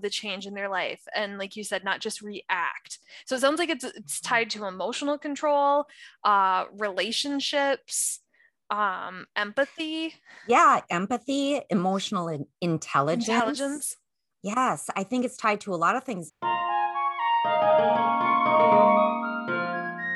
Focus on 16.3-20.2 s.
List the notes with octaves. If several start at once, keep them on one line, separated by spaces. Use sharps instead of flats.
F4 A#5
G#5
C#6
C#6
A#5
D#4 F5
D#4 G#5
F5
A#3 G#5
C#4 C#6
F4
D#4
A#3
G#3
C#6
D#6
F6
F3 F6
G#6
A#6